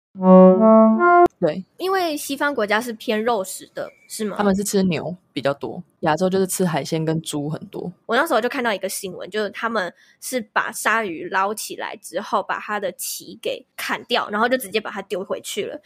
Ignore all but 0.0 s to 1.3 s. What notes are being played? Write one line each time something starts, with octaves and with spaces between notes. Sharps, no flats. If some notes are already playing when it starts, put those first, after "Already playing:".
F#3
A3
F4